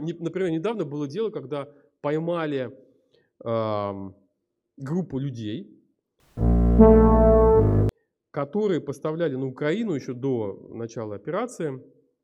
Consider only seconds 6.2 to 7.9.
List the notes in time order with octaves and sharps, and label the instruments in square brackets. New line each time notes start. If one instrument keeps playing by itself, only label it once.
[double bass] A#1
[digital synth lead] A3
[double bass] G#1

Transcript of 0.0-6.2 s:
Например, недавно было дело, когда поймали э, группу людей,